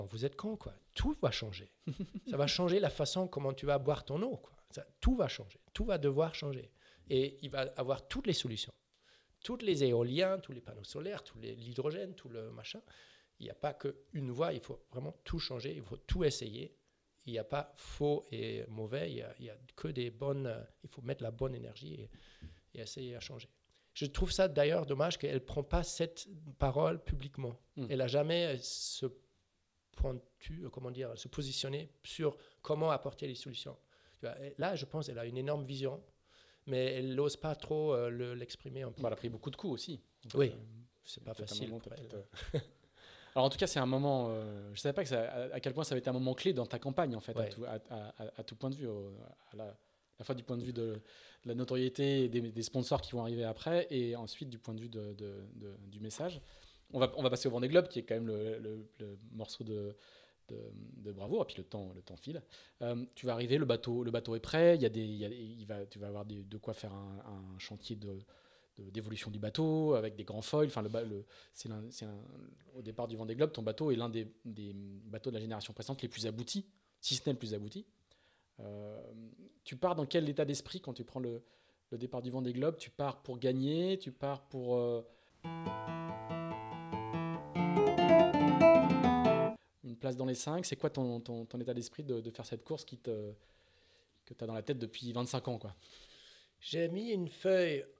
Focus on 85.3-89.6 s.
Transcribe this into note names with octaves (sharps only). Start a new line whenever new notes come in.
E3
A2 B4
E3
A2
E3
A2
E3
A2
E3
D2
D3 F3
D2 G#4
F4
D3 F3 F4
E4
D2 F4
D4
D3 F3
C4
D2 E4
C4
D3 F3
C4
E2 B3
C3 E3 A3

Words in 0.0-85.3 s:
Vous êtes con, quoi. Tout va changer. Ça va changer la façon comment tu vas boire ton eau. Ça, tout va changer. Tout va devoir changer. Et il va avoir toutes les solutions. Toutes les éoliens, tous les panneaux solaires, tout l'hydrogène, tout le machin. Il n'y a pas qu'une voie, il faut vraiment tout changer, il faut tout essayer. Il n'y a pas faux et mauvais, il n'y a, que des bonnes. Il faut mettre la bonne énergie et, et essayer à changer. Je trouve ça d'ailleurs dommage qu'elle ne prend pas cette parole publiquement. Mm. Elle n'a jamais se pointu, comment dire, se positionner sur comment apporter les solutions. Là, je pense qu'elle a une énorme vision, mais elle n'ose pas trop euh, le- l'exprimer en Bah, elle a pris beaucoup de coups aussi. Donc, Oui, euh, c'est pas facile. pour elle. Alors en tout cas, c'est un moment. euh, je savais pas que ça, à, à quel point ça avait été un moment clé dans ta campagne en fait, à, Ouais. tout, à, à- à- à tout point de vue, au- à la, fois du point de vue de, de la notoriété et des, des sponsors qui vont arriver après, et ensuite du point de vue de, de- de- du message. On va, on va passer au Vendée Globe, qui est quand même le, le- le morceau de, de, de bravoure, et puis le temps, le temps file. Euh, tu vas arriver, le bateau, le bateau est prêt, il y a des, il y a- il va, tu vas avoir des- de quoi faire un, un chantier de- d'évolution du bateau avec des grands foils. Enfin, le, c'est au départ du Vendée Globe, ton bateau est l'un des, bateaux de la génération précédente les plus aboutis, si ce n'est le plus abouti. Euh, tu pars dans quel état d'esprit quand tu prends le, départ du Vendée Globe? Tu pars pour gagner? Tu pars pour euh,